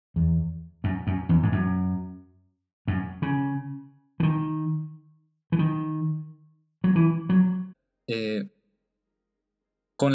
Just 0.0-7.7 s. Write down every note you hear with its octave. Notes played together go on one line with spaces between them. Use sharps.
E2
F#2
F#2
E2
G#2
F#2
F#2
C#3
E3
D#3
E3
D#3
F#3
E3
F#3